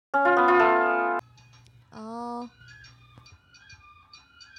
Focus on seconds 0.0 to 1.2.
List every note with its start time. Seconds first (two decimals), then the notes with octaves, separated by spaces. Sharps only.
0.14 C#4
0.25 F4
0.37 B3
0.48 F4
0.60 A3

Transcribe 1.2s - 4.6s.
哦，